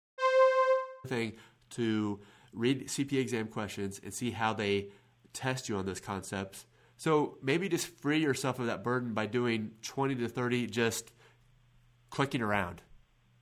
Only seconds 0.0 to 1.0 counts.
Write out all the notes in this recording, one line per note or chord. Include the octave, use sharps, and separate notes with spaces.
C5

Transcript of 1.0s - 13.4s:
thing to read cpa exam questions and see how they test you on those concepts. So maybe just free yourself of that burden by doing 20 to 30 just clicking around.